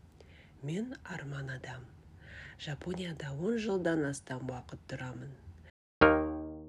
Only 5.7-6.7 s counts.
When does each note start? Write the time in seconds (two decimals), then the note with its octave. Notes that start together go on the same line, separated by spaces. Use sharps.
6.01 D#2 D#3 A#3 D#4 A#4